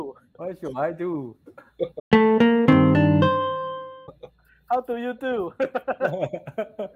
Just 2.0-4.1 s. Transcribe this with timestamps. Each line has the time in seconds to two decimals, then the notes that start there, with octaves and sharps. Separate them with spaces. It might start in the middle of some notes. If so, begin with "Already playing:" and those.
2.13 A3
2.40 A#3
2.68 G2 D#3 C4
2.95 D4
3.22 C5